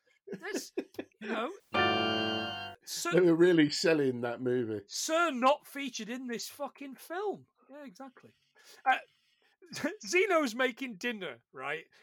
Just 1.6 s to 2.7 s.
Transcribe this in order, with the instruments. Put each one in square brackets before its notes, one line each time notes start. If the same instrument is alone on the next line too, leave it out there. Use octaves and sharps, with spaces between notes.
[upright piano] G1 F#4 A6 [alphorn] A2 [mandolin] F4 D5 [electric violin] F6 G6